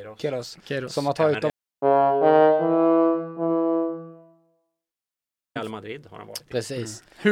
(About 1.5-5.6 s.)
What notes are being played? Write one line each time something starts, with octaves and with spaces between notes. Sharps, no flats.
C#3
D#3
E3
E3